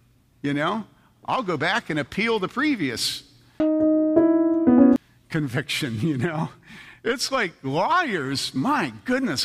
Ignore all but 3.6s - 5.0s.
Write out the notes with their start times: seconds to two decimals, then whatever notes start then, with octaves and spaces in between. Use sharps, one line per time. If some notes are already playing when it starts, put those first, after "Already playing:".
Already playing: D#4
3.80 D#4
4.16 E4
4.67 B3
4.78 C#4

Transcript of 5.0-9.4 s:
conviction, you know. It's like lawyers, my goodness,